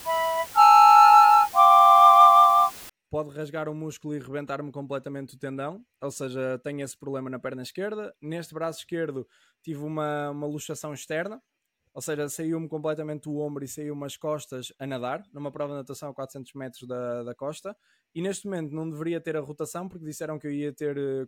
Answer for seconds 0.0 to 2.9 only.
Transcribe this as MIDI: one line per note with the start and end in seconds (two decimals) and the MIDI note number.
0.06 0.41 76
0.06 0.41 83
0.56 1.43 80
0.56 1.43 81
0.56 1.43 88
0.56 1.43 89
1.55 2.65 77
1.55 2.65 79
1.55 2.65 84
1.55 2.65 86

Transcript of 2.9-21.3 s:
pode rasgar o músculo e rebentar-me completamente o tendão, ou seja, tenho esse problema na perna esquerda. Neste braço esquerdo tive uma, uma luxação externa, ou seja, saiu-me completamente o ombro e saiu-me as costas a nadar, numa prova de natação a 400 metros da, da costa, e neste momento não deveria ter a rotação, porque disseram que eu ia ter, eh,